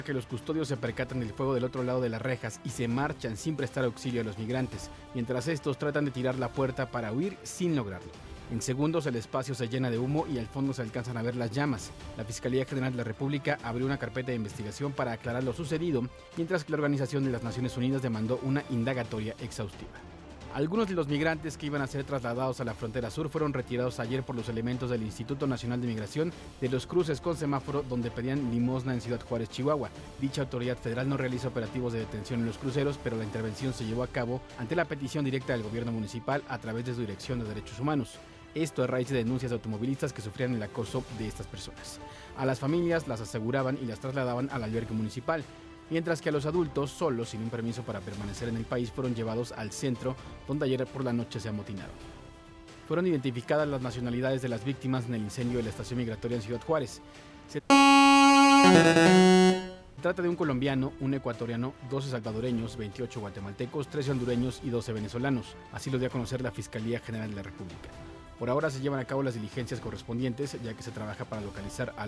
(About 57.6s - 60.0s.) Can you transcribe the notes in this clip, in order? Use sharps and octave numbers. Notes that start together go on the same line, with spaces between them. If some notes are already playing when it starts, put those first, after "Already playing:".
C#4
F#3
E3
E3
E3
F#3